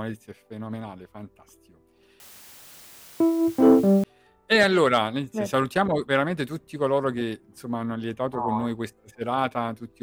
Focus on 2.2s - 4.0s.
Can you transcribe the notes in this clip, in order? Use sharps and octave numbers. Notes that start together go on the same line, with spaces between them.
E4
C4 E4 A4
G3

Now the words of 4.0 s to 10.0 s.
E allora, salutiamo veramente tutti coloro che insomma hanno lietato con noi questa serata, tutti